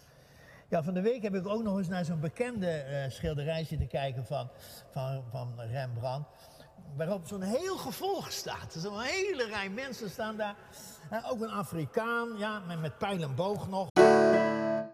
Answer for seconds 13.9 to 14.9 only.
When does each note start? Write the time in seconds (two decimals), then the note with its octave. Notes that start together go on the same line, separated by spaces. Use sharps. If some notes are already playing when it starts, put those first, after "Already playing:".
13.97 A2 D3 E4 F#4
14.33 E4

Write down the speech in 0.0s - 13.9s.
Ja, van de week heb ik ook nog eens naar zo'n bekende uh, schilderij zitten kijken van, van, van Rembrandt. Waarop zo'n heel gevolg staat. Zo'n hele rij mensen staan daar. Ook een Afrikaan, ja, met, met pijl en boog nog.